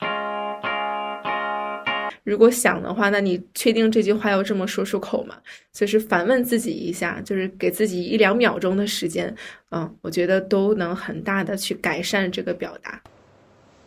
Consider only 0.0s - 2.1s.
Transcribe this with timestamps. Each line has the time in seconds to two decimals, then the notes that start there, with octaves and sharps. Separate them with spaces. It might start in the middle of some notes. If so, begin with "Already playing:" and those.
0.02 G#3 C#4 F4 A#4
0.64 G#3 C#4 F4 A#4
1.25 G#3 C#4 F4 A#4
1.87 G#3 C#4 F4 A#4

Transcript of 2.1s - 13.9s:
如果想的话，那你确定这句话要这么说出口吗？就是反问自己一下，就是给自己一两秒钟的时间，嗯，我觉得都能很大的去改善这个表达。